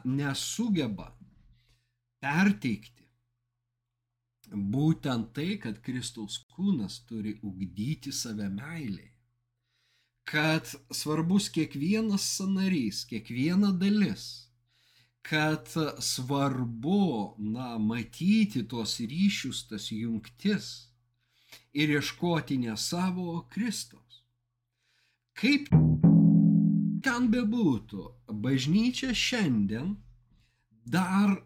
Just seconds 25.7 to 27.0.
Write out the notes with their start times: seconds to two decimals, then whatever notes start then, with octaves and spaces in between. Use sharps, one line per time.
25.72 D#1 D#3 B3
26.03 E3 F3 G#3 C#4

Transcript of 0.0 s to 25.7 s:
nesugeba perteikti būtent tai, kad Kristaus kūnas turi ugdyti save meiliai. Kad svarbus kiekvienas sanarys, kiekviena dalis, kad svarbu, na, matyti tuos ryšius, tas jungtis, ir ieškoti ne savo Kristaus. Kaip